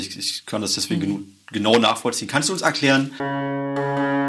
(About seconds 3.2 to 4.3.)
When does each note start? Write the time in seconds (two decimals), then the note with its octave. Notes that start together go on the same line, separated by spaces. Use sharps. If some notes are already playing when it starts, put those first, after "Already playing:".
Already playing: C#3
3.76 C#3
3.97 C#3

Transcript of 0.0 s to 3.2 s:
Ich, ich kann das deswegen mhm. genau nachvollziehen. Kannst du uns erklären,